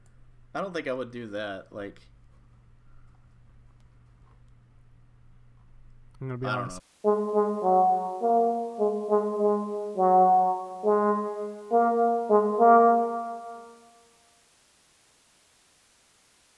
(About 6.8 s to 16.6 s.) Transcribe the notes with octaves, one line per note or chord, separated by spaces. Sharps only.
G#3
G#3
F#3
A#3
G#3
G#3
G#3
F#3
G#3
A#3
G#3
A#3